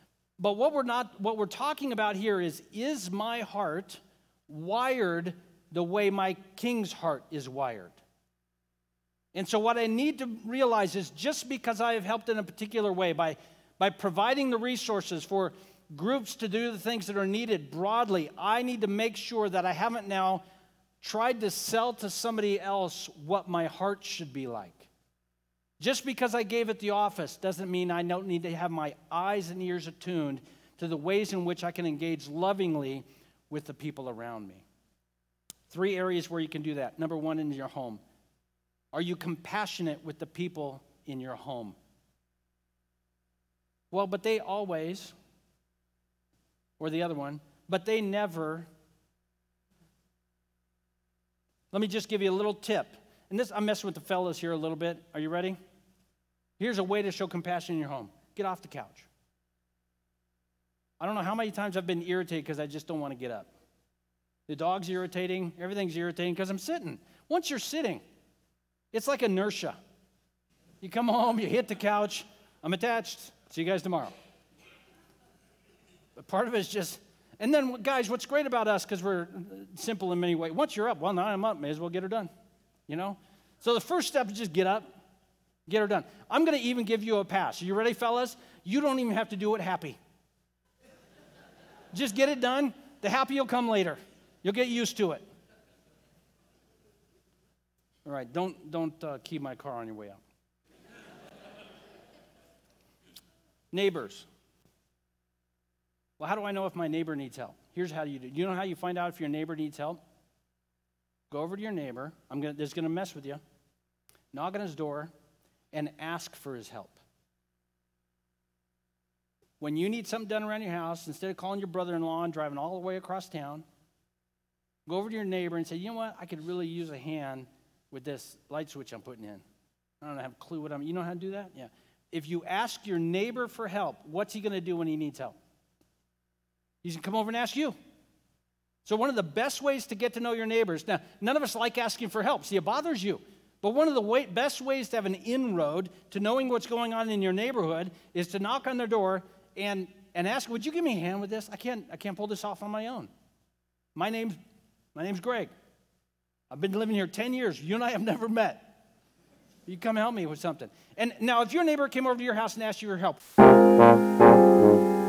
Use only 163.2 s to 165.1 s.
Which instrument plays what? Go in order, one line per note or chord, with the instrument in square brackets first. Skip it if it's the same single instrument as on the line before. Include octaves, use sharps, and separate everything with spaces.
[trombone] C3 [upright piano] G#3 C4 F4 A#4
[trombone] A#2
[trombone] A#2 [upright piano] G3 C4 F4 G#4
[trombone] G#2